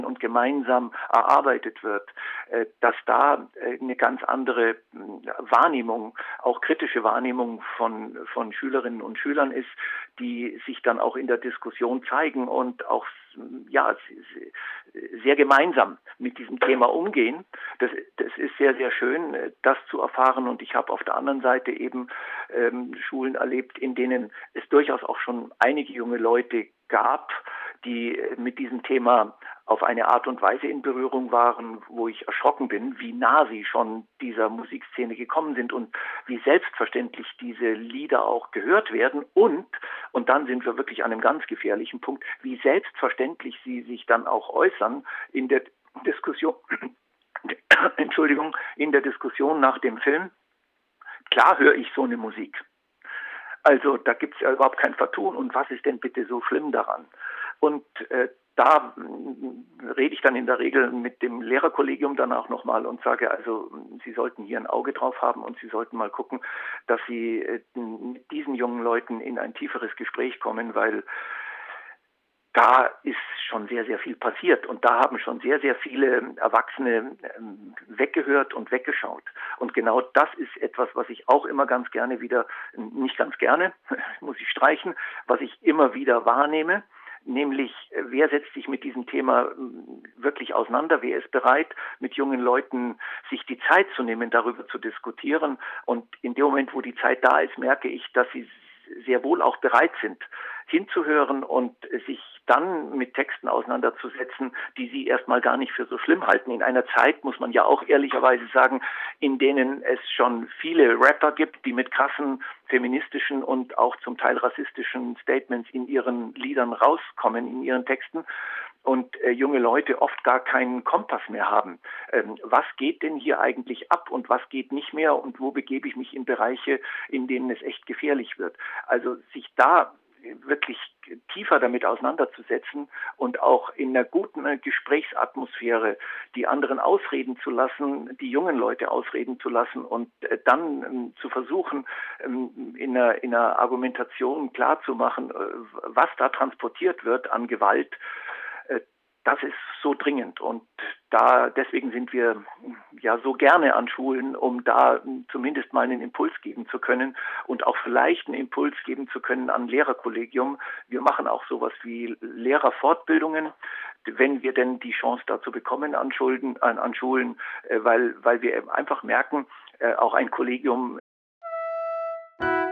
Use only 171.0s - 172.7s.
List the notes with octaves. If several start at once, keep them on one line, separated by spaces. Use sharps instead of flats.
E5
E4 F#4 F#6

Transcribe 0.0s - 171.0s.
und gemeinsam erarbeitet wird, äh, dass da äh, eine ganz andere äh, Wahrnehmung, auch kritische Wahrnehmung von, von Schülerinnen und Schülern ist, die sich dann auch in der Diskussion zeigen und auch ja, sehr gemeinsam mit diesem Thema umgehen. Das, das ist sehr, sehr schön, äh, das zu erfahren. Und ich habe auf der anderen Seite eben ähm, Schulen erlebt, in denen es durchaus auch schon einige junge Leute gab, die äh, mit diesem Thema auf eine Art und Weise in Berührung waren, wo ich erschrocken bin, wie nah sie schon dieser Musikszene gekommen sind und wie selbstverständlich diese Lieder auch gehört werden und, und dann sind wir wirklich an einem ganz gefährlichen Punkt, wie selbstverständlich sie sich dann auch äußern in der Diskussion, Entschuldigung, in der Diskussion nach dem Film. Klar höre ich so eine Musik. Also da gibt es ja überhaupt kein Vertun. Und was ist denn bitte so schlimm daran? Und äh, da äh, rede ich dann in der Regel mit dem Lehrerkollegium danach nochmal und sage, also Sie sollten hier ein Auge drauf haben und Sie sollten mal gucken, dass Sie äh, mit diesen jungen Leuten in ein tieferes Gespräch kommen, weil da ist schon sehr, sehr viel passiert und da haben schon sehr, sehr viele Erwachsene ähm, weggehört und weggeschaut. Und genau das ist etwas, was ich auch immer ganz gerne wieder, nicht ganz gerne, muss ich streichen, was ich immer wieder wahrnehme nämlich wer setzt sich mit diesem Thema hm, wirklich auseinander, wer ist bereit, mit jungen Leuten sich die Zeit zu nehmen, darüber zu diskutieren. Und in dem Moment, wo die Zeit da ist, merke ich, dass sie sehr wohl auch bereit sind, hinzuhören und sich dann mit Texten auseinanderzusetzen, die sie erstmal gar nicht für so schlimm halten. In einer Zeit, muss man ja auch ehrlicherweise sagen, in denen es schon viele Rapper gibt, die mit krassen feministischen und auch zum Teil rassistischen Statements in ihren Liedern rauskommen, in ihren Texten. Und äh, junge Leute oft gar keinen Kompass mehr haben. Ähm, was geht denn hier eigentlich ab und was geht nicht mehr und wo begebe ich mich in Bereiche, in denen es echt gefährlich wird? Also sich da wirklich tiefer damit auseinanderzusetzen und auch in einer guten äh, Gesprächsatmosphäre die anderen ausreden zu lassen, die jungen Leute ausreden zu lassen und äh, dann ähm, zu versuchen, ähm, in, einer, in einer Argumentation klarzumachen, äh, was da transportiert wird an Gewalt, das ist so dringend. Und da deswegen sind wir ja so gerne an Schulen, um da zumindest mal einen Impuls geben zu können und auch vielleicht einen Impuls geben zu können an Lehrerkollegium. Wir machen auch sowas wie Lehrerfortbildungen, wenn wir denn die Chance dazu bekommen an, Schulden, an, an Schulen, äh, weil, weil wir einfach merken, äh, auch ein Kollegium